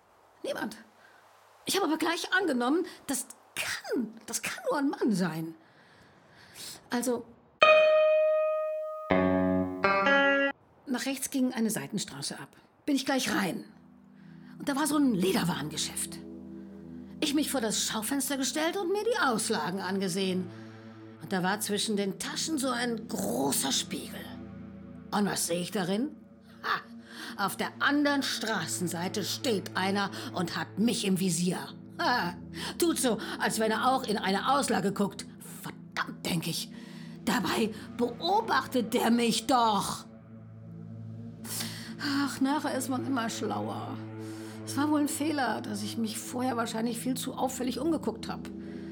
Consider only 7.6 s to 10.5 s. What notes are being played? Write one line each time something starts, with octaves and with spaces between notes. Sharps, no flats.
D#5
F#2
G3
C#4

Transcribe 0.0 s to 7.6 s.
Niemand. Ich habe aber gleich angenommen, das kann, das kann nur ein Mann sein. Also,